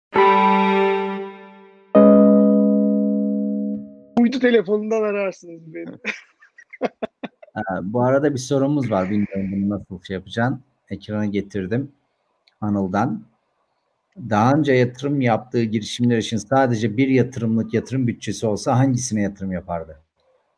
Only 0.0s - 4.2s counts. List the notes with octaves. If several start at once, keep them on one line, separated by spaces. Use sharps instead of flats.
G3 A4 B5
G#3 C#4 B4 D#5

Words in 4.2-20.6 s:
Uydu telefonundan ararsınız beni. bu arada bir sorumuz var. Bilmiyorum bunu nasıl şey yapacaksın. Ekrana getirdim. Anıl'dan. Daha önce yatırım yaptığı girişimler için sadece bir yatırımlık yatırım bütçesi olsa hangisine yatırım yapardı?